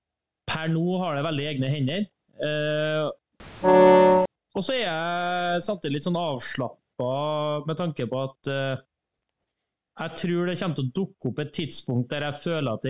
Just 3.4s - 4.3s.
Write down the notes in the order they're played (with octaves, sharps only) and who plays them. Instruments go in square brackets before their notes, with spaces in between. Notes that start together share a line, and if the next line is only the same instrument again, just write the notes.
[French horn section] D2 D4 F#4 [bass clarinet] F#3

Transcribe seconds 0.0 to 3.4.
per nå har det veldig egne hender. Uh,